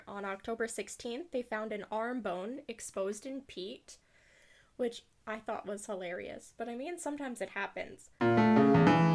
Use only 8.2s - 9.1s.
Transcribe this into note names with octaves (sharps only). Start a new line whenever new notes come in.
A#2
A3
C#3
E2
E3